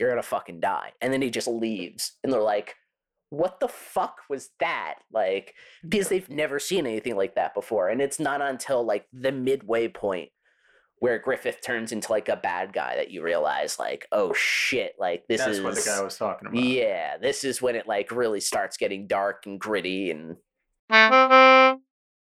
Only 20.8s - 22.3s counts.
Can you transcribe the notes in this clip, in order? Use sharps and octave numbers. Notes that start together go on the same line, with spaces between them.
A3
C4
C4